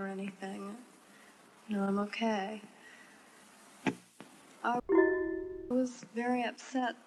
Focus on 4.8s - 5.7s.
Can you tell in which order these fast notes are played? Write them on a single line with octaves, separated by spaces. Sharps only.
G4 E4 F#4 D#5